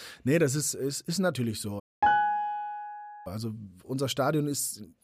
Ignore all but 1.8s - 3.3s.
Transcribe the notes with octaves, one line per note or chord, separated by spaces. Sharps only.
G#5 F#6